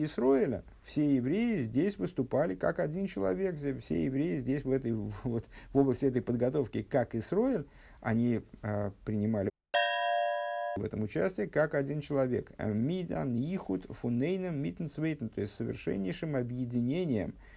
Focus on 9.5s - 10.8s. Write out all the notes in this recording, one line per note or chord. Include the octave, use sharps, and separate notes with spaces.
D5 F5 B5 G#6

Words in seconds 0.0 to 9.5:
Исроэля все евреи здесь выступали как один человек. Все евреи здесь в, этой, вот, в области этой подготовки как Исроэль, они а, принимали